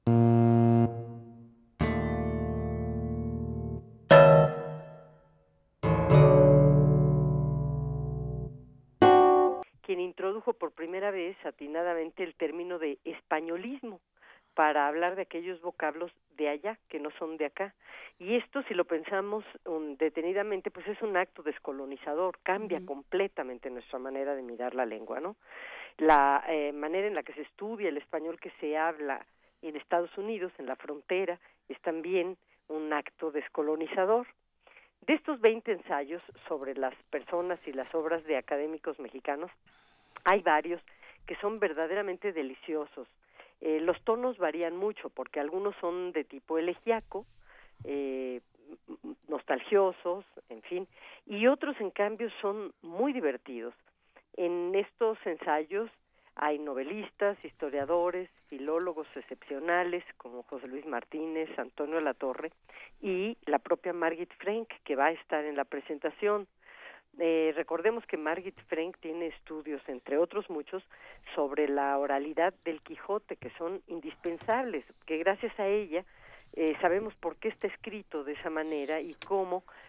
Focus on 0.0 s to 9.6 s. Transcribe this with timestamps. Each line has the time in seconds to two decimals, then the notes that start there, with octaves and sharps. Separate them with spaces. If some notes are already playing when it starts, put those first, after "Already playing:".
0.07 A#2
1.81 D#2 A#2 A3
4.11 C#2 B2 D#3 A4 C#5 D#5 E5 A6
5.83 A1 D#2
6.10 B1 D3 F#4 D5 D#5
9.02 C4 D4 F#4